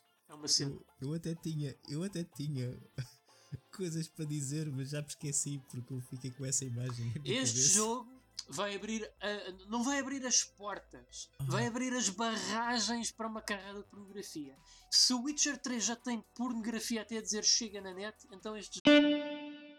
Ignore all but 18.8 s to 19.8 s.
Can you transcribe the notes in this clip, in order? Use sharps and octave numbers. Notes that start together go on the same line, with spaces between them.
D4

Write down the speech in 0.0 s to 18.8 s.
É uma cena. Eu, eu até tinha, eu até tinha coisas para dizer, mas já me esqueci porque eu fiquei com essa imagem. Este cabeça. jogo vai abrir, a, não vai abrir as portas, uhum. vai abrir as barragens para uma carreira de pornografia. Se o Witcher 3 já tem pornografia até a dizer chega na net, então este